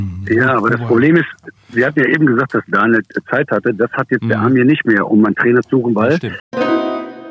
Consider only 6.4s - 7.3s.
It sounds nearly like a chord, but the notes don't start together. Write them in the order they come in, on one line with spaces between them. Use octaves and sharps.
C4 B3 D#4 F#4 E4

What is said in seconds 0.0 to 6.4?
Ja, aber das Problem ist, Sie hatten ja eben gesagt, dass Daniel Zeit hatte. Das hat jetzt mhm. der Armin nicht mehr, um einen Trainer zu suchen, weil